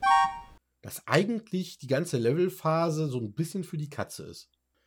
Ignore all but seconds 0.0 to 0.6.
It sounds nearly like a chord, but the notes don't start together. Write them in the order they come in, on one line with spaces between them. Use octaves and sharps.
G5 C#6 A#5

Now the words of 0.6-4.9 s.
dass eigentlich die ganze Levelphase so ein bisschen für die Katze ist.